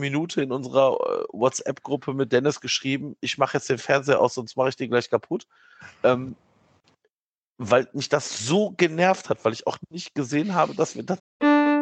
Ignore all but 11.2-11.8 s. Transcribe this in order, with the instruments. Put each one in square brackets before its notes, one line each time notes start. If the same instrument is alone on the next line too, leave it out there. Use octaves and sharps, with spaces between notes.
[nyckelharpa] D4